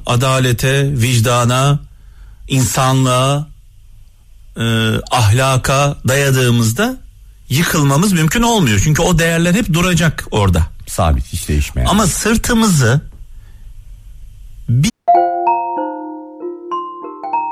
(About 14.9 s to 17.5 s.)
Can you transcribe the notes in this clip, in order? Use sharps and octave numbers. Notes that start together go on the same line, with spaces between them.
F5
F4 C5 G5
A#5
D#4 C5
F4 A#4
C6
D#4 G4 A#4
G5
A#5